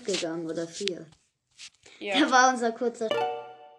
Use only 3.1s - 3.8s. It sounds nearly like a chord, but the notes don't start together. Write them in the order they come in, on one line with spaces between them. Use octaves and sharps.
D5 A#4 A5 F#5